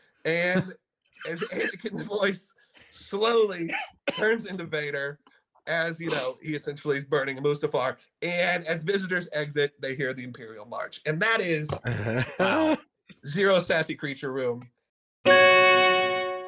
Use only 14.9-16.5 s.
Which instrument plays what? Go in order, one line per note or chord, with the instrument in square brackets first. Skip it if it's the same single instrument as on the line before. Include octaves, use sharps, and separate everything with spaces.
[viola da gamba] F#4 [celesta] C#5 G#6